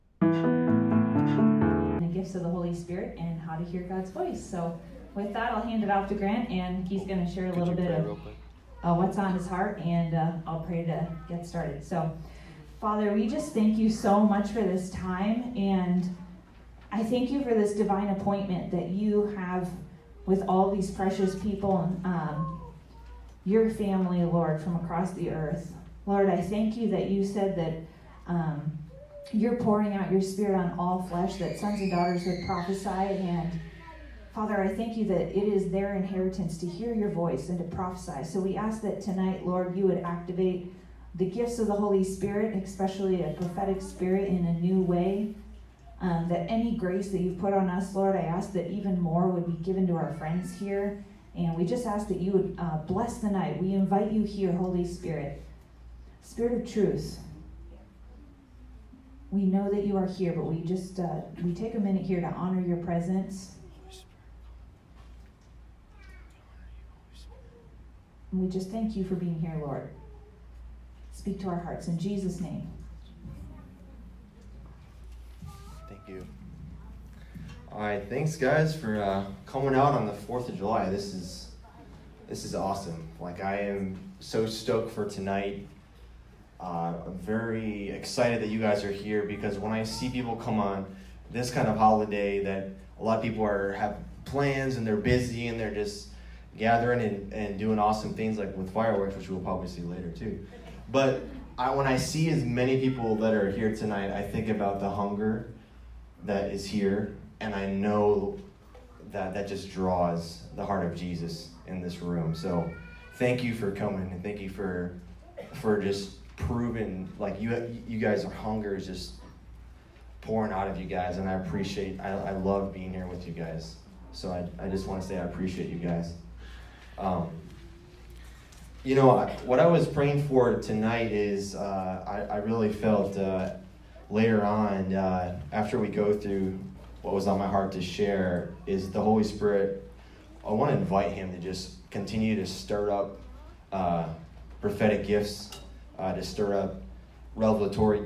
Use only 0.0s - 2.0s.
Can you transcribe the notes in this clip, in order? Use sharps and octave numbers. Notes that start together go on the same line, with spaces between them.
E3
B3
A2
A2
D3
A3
E2